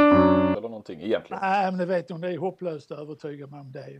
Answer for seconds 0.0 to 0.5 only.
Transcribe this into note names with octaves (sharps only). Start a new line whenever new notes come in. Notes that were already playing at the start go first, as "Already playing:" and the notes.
Already playing: D4
F#2 F#3